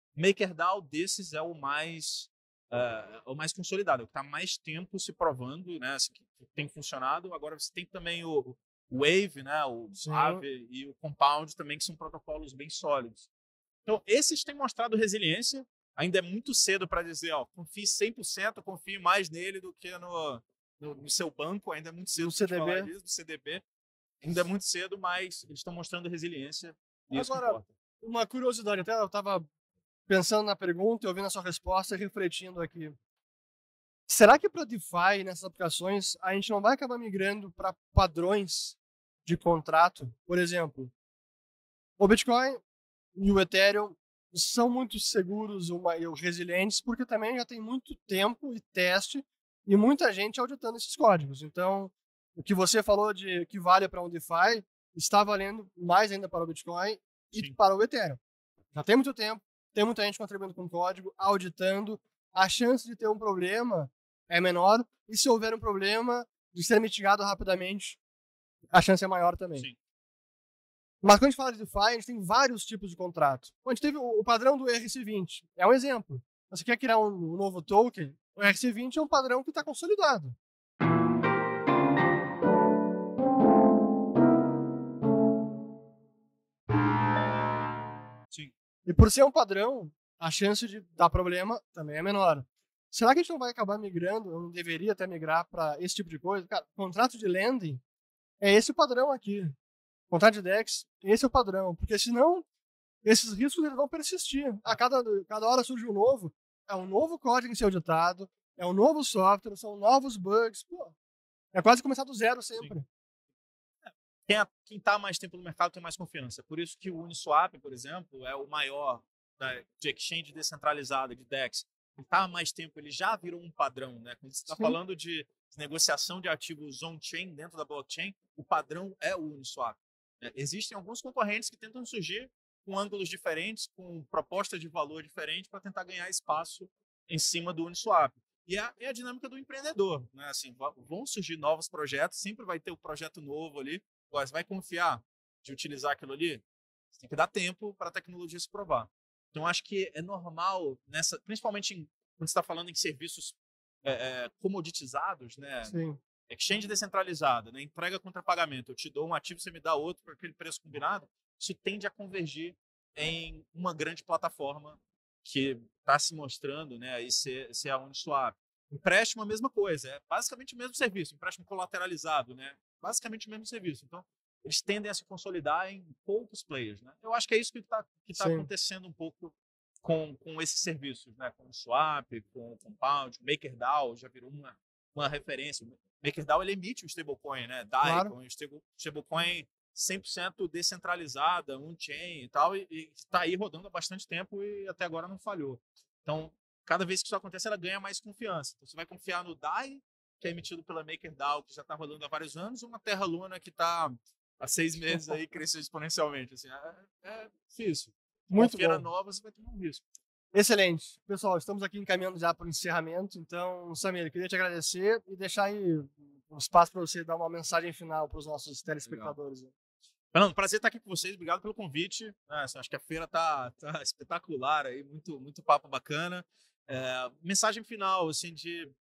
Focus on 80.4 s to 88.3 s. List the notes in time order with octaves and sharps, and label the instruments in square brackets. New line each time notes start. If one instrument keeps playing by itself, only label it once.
[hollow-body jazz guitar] E2 A#2 D3 E3
G4 A#4 C5
D2 C#3 C4 D4 F4 C6
F2 B2 F3 G4 A#5
[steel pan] F#3 A3 D4 B4
C4 C#4
G#3 A3 C4 D4 D#4 F4
C#3 B3 D#4 E4 A#4
C#3 A3 C#4
[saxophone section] D2 [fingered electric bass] A#2 G#3 [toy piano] D4 G#4
[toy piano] D#5